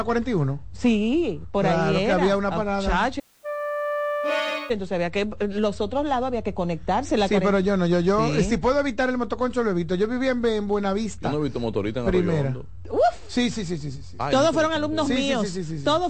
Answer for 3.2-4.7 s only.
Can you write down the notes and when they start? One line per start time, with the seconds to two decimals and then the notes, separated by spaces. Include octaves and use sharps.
3.45 D5
4.26 D4 C#5 D#5